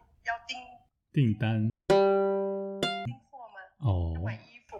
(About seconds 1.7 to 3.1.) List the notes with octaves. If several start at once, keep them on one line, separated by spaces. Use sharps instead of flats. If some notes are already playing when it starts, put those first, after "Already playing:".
G3
F5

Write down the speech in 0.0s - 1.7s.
要订订单。